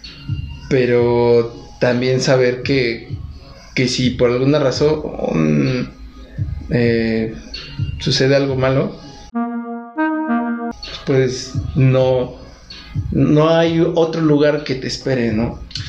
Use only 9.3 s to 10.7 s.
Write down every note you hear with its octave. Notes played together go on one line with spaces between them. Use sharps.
A#3
D#4
A#3